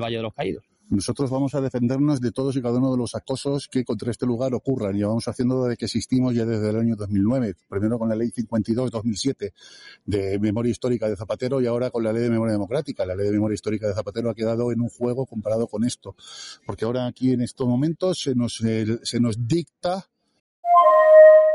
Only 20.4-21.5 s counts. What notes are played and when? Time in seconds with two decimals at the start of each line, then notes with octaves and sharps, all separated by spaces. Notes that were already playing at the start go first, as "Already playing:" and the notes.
20.65 F5
20.74 C6
20.83 D#5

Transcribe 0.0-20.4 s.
Valle de los Caídos? Nosotros vamos a defendernos de todos y cada uno de los acosos que contra este lugar ocurran. Y vamos haciendo desde que existimos ya desde el año 2009. Primero con la ley 52-2007 de memoria histórica de Zapatero y ahora con la ley de memoria democrática. La ley de memoria histórica de Zapatero ha quedado en un juego comparado con esto. Porque ahora aquí en estos momentos se nos, eh, se nos dicta